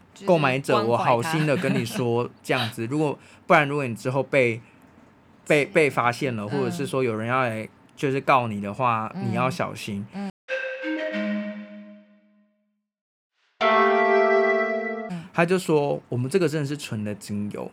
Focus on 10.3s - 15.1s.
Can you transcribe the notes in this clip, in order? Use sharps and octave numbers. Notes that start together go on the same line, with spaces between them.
C5
D#4
D#5
G#3
A3 A#3 G4 E5 F5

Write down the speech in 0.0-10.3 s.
购买者，哦就是、 我好心的跟你说这样子，如果不然，如果你之后被被被发现了，或者是说有人要来。就是告你的话，你要小心。